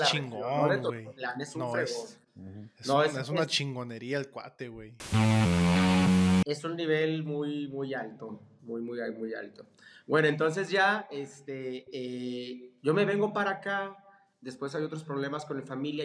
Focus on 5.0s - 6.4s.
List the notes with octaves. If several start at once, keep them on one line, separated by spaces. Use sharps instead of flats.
A2
F2
F#2
F#2